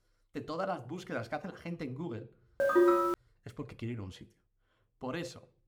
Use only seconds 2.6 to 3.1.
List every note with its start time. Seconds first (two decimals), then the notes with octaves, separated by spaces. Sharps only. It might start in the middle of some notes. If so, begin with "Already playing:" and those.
Already playing: C#5
2.69 D#6
2.75 F4
2.88 E6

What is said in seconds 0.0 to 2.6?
de todas las búsquedas que hace la gente en Google